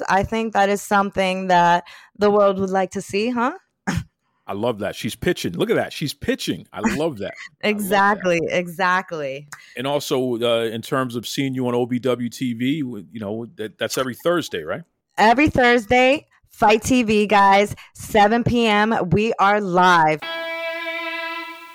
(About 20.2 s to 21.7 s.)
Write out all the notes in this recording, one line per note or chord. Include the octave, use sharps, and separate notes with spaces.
E4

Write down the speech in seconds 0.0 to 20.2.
I think that is something that the world would like to see, huh? I love that. She's pitching. Look at that. She's pitching. I love that. exactly. That. Exactly. And also, uh, in terms of seeing you on OVW TV, you know, that, that's every Thursday, right? Every Thursday, FITE TV, guys, 7 p.m. We are live.